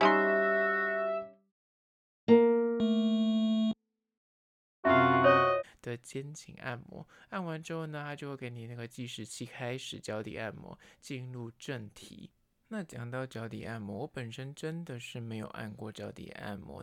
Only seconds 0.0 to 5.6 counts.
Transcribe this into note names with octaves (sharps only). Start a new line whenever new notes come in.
G3 C#4 D#4 F#4 E5 C6
A#3
A3
F#2 C3 F4 F#4 E5 F5
C5 C#5 D#5